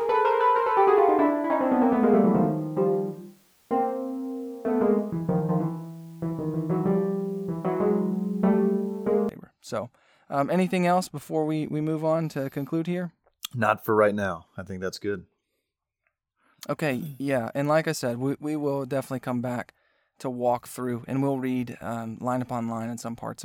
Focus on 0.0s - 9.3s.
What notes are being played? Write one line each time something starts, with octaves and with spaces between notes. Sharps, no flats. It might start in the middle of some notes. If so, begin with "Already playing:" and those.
Already playing: G#4 A#4
A4 B4
A#4 C5
A4 B4
A#4 C5
A4 B4
G4 A4
F#4 G#4
F4 G4
D#4 F4
D4 E4
E4
C#4 D#4
C4 D4
B3 C#4
A#3 C4
A3 B3
G#3 A#3
G3 A3
E3 F#3
D#3 F3
F3 G3
A#3 C4
A3 B3
G#3 A#3
E3
D#3 F3
D#3 F3
E3
E3
D#3
E3
E3 F#3
F3 G3
E3
E3 F#3
F#3 G#3
G3 A3
G#3 A#3